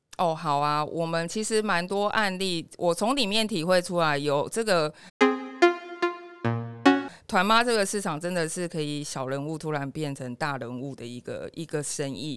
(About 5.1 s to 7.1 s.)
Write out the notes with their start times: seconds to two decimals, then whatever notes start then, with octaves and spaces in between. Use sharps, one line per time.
5.21 C4 G#4
5.62 F4
6.02 F4
6.45 A#2
6.86 C#4 F#4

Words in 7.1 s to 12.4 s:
团妈这个市场真的是可以小人物突然变成大人物的一个一个生意。